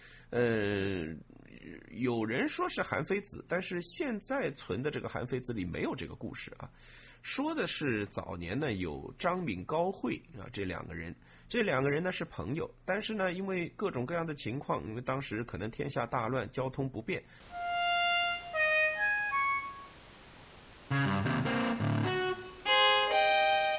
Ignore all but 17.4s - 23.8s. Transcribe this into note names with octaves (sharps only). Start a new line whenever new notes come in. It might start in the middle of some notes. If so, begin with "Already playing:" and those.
F5
D#5
G#5
C#6
C#3
G2
D#2 C3
A#3 C4
A2 D3
F#4
G#4 C5
D#5 G5